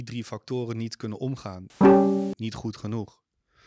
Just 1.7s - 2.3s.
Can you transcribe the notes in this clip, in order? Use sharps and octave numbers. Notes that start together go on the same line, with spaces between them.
G3 C#4 G4